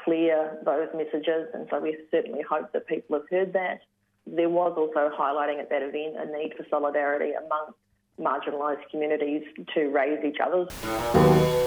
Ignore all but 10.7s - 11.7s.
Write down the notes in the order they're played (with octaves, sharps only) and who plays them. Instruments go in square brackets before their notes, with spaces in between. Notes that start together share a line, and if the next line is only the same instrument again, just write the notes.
[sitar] A2
A#2
[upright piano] D#2 D#3 F#3 B3 [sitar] B2